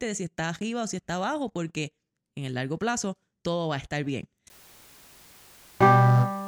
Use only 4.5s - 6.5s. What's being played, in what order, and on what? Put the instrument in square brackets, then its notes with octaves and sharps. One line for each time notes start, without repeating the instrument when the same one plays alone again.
[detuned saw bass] B2 [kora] G3 G4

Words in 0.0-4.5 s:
de si está arriba o si está abajo porque en el largo plazo todo va a estar bien.